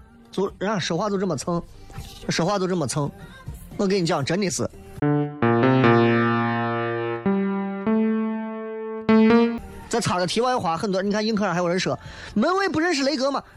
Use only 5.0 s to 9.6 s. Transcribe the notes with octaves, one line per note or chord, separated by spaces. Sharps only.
D3
A#2
C3
A#2
G3
A3
A3
A#3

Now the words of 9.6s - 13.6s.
再插个题外话，很多你看映客上还有人说门卫不认识雷哥吗？